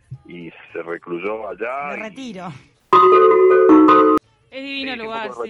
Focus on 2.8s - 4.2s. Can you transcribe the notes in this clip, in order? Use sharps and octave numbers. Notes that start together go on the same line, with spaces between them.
F#4 C6 D#6
A4 C5
F#4
A4 C5
D#4 C#6 E6
A4 C5 C6 D#6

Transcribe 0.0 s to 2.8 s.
y se recluyó allá. Me y- retiro.